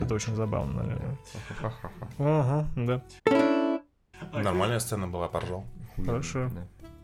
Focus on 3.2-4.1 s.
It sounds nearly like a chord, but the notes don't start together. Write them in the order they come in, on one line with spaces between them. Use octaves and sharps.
A4 C#4 E4 D4